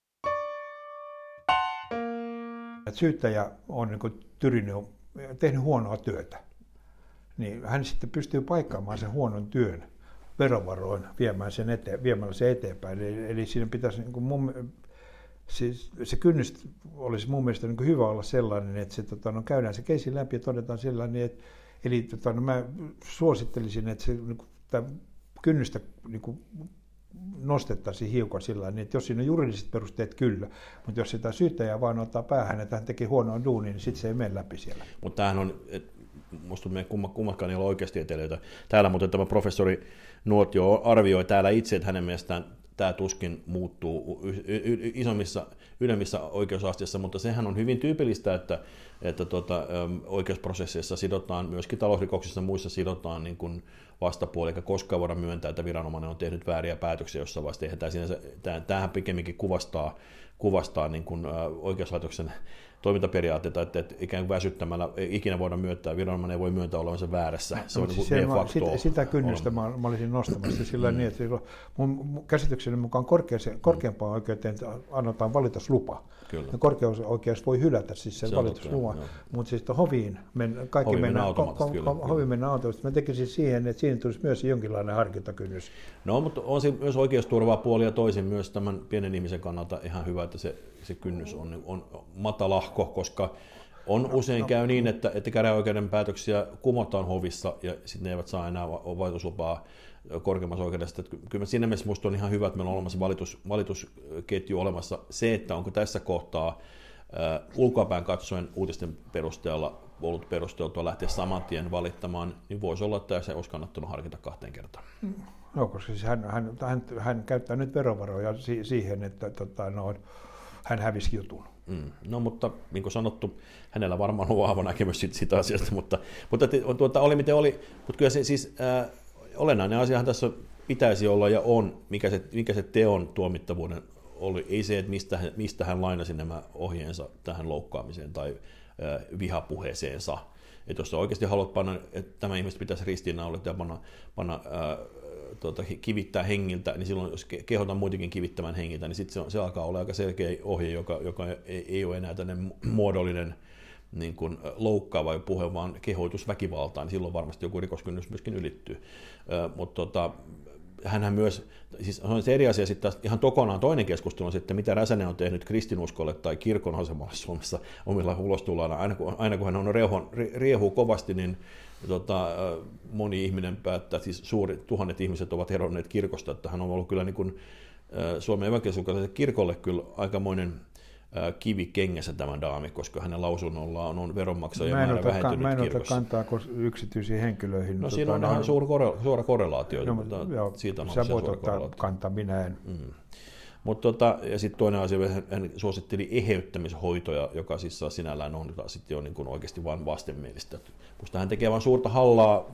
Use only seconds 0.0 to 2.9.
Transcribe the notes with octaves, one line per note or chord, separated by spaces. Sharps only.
D5 C#6
F#5 A5 C6 F7
A#3